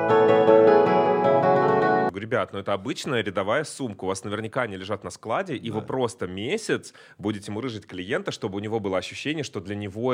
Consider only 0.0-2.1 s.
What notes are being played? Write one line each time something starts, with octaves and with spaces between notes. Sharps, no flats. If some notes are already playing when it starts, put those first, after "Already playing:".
Already playing: A2 E3 B4 E5
B3 A4 C#5
B3 C#5 E5
A2 A4 C#5
E4 G#4 B4
F#3 E4 G#4
E3
C#3 E4
F#3 F#4
F#4
A3
F#4
E3 F#4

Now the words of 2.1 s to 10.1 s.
Я говорю, ребят, ну это обычная рядовая сумка, у вас наверняка они лежат на складе, и вы просто месяц будете мурыжить клиента, чтобы у него было ощущение, что для него